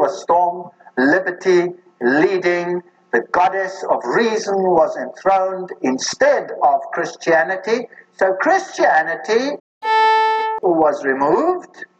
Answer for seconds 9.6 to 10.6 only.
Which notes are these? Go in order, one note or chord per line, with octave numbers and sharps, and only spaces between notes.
A4